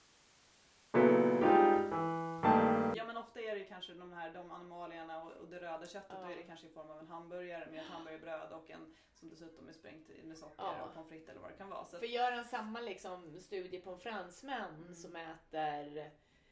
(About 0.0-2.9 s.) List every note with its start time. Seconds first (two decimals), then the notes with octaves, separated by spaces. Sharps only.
0.94 A#2 C#3 F#3 B3 E4 A4
1.41 G3 G#3 C4 D#4 F4 G4
1.92 E3
2.43 G2 D#3 A3 A#3 G4 A5